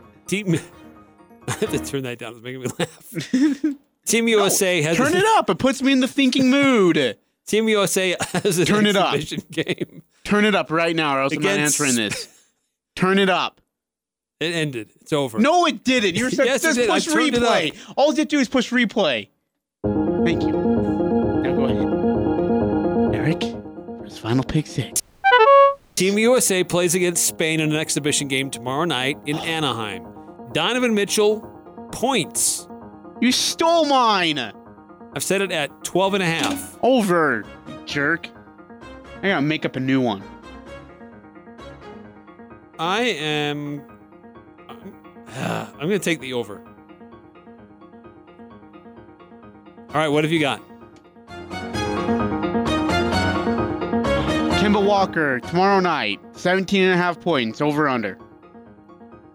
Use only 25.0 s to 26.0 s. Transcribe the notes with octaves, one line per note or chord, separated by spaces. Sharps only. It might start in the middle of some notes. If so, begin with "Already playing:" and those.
G5
B4
A4
C#5